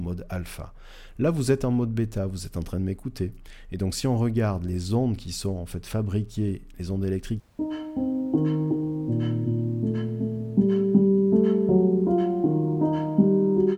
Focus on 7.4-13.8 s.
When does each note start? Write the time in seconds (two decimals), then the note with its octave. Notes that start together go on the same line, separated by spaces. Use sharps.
7.59 D#4
7.96 C4
8.33 D#3
8.71 D#3
9.08 A#2
9.45 A#2
9.82 A3
10.20 A3
10.57 G3
10.94 G3
11.32 A3
11.69 F#3
12.07 F4
12.44 D#3
12.81 D#4
13.18 G3
13.56 F#4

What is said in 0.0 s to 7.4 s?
mode alpha. Là, vous êtes en mode bêta, vous êtes en train de m'écouter. Et donc, si on regarde les ondes qui sont en fait fabriquées, les ondes électriques